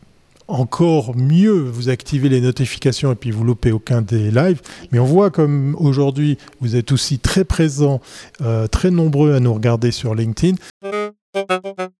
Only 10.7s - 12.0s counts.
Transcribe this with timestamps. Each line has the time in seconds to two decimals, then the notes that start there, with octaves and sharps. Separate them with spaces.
10.83 G3
10.92 G#3
11.35 G3
11.50 F#3
11.64 G3
11.79 F#3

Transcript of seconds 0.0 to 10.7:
encore mieux vous activez les notifications et puis vous loupez aucun des lives. Mais on voit comme aujourd'hui vous êtes aussi très présents, euh, très nombreux à nous regarder sur LinkedIn.